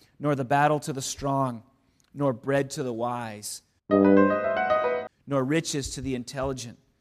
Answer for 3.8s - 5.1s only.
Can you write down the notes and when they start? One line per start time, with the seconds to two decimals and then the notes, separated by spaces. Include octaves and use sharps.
3.91 G2 D#5
4.04 B4
4.17 C5
4.30 D#5
4.44 E5
4.57 F#5
4.70 D#5
4.84 B4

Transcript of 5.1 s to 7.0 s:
nor riches to the intelligent,